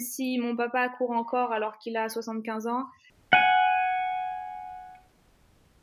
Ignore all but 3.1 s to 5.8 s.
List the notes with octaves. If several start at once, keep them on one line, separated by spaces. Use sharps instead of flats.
F#5 G#5